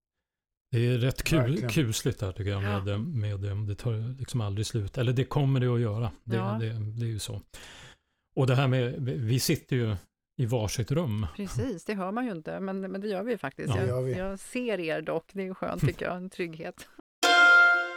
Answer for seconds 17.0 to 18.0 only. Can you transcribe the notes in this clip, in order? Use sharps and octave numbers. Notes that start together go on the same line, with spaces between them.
F4 C5 F5